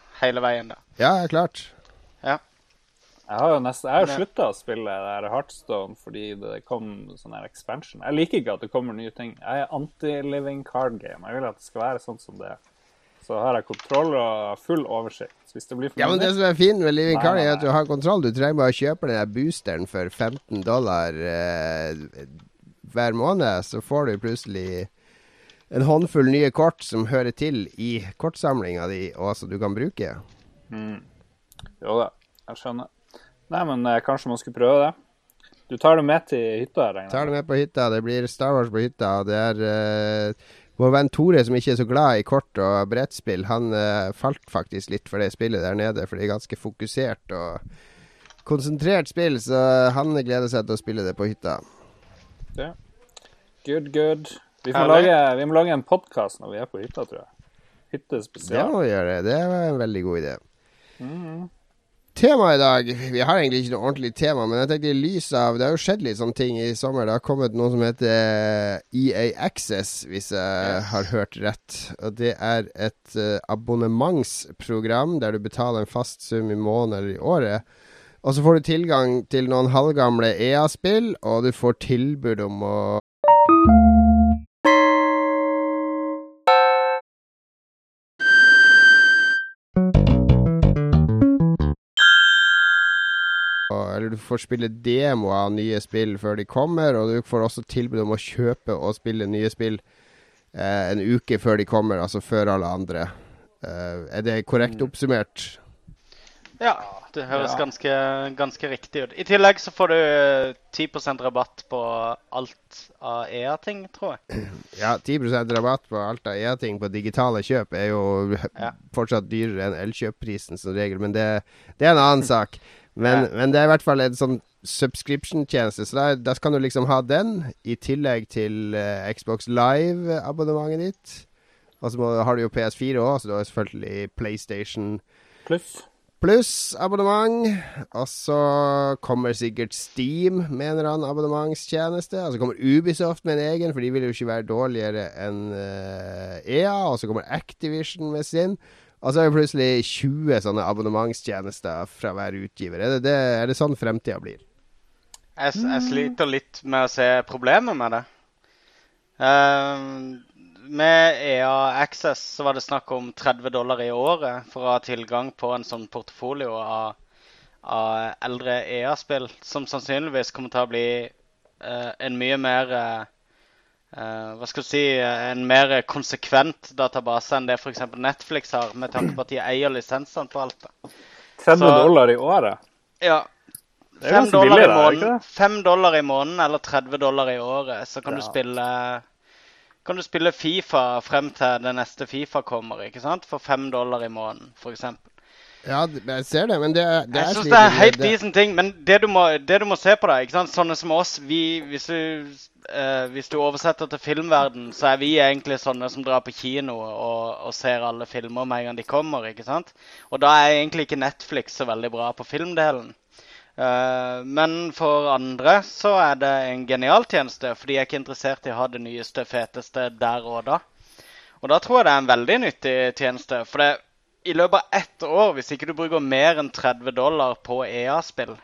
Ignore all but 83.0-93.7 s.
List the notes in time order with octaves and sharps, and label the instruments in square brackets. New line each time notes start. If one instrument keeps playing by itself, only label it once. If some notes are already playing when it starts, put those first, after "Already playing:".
[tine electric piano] D5 A#5
E4 D#6
D2 A3 F5
[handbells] D#4 C#5 C6 B6 C7
C5 F#5 A5 E6
[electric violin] G6
[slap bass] F#3
G1
B1
B1
E3
G1
D3
D#2
A2
C#4
E3
D2
[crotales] F6 G6 G#6 G7